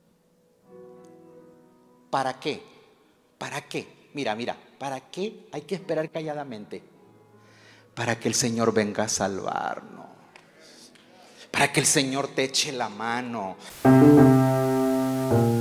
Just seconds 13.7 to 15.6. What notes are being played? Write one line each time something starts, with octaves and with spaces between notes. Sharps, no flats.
C3
D3
C3
A#2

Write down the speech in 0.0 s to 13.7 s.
¿Para qué? ¿Para qué? Mira, mira, ¿para qué hay que esperar calladamente? Para que el Señor venga a salvarnos. Para que el Señor te eche la mano.